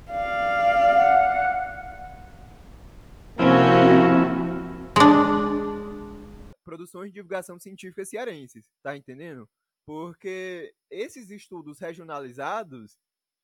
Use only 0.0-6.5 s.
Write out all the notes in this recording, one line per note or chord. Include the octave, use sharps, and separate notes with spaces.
D5 F5
F#5
C3 F3 A#3 C4 C#4 E4 F#4
G#3 D4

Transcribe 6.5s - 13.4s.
produções de divulgação científica cearenses, tá entendendo? Porque esses estudos regionalizados